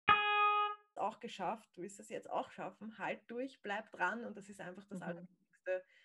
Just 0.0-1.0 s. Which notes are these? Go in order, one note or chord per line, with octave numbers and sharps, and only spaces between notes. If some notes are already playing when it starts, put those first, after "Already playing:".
G#4 D#6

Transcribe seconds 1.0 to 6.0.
auch geschafft, du wirst es jetzt auch schaffen, halt durch, bleib dran und das ist einfach das mhm. Allerwichtigste.